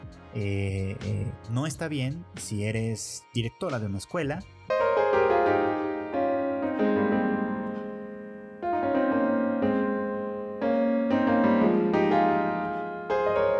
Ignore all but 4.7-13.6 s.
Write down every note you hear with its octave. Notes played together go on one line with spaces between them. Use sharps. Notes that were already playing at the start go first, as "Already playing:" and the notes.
Already playing: C5 D#5
A#4 C#5
G#4 C5
G4 A#4
F4 G#4
D#4 G4
C#4 F4
C4 D#4
G#3 C4
G3 A#3
G#3 C4
F4
D#4
C#4
C4 D#4
A#3 C#4
G#3 C4
A#3 C#4
C4 D#4
A#3 C#4
G3
F3 G#3
D#4 G4
F4 G#4
G#4 C5
D#5
A#4 C#5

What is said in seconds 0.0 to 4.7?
Eh, no está bien si eres directora de una escuela,